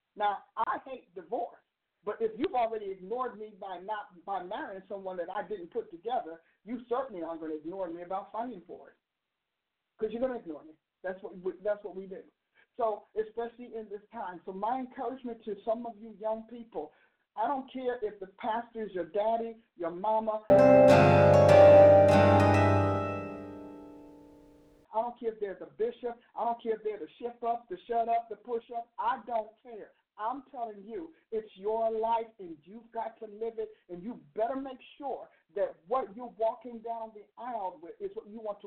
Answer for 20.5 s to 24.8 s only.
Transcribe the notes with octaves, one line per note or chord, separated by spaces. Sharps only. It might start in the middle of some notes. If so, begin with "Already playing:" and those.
Already playing: E2 C3 E3 G3
C5
G2 D3 F3 G#3
C#5
G2 D#3 G3 D5
G2 E3 G#3
D#5
E5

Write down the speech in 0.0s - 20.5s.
Now I hate divorce. But if you've already ignored me by not by marrying someone that I didn't put together, you certainly aren't going to ignore me about fighting for it, because you're going to ignore me. That's what that's what we do. So especially in this time. So my encouragement to some of you young people, I don't care if the pastor is your daddy, your mama.